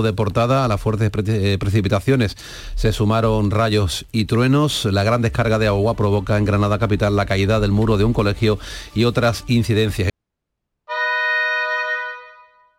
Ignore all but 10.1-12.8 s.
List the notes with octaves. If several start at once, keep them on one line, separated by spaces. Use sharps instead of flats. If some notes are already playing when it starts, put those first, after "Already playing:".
B4 D#5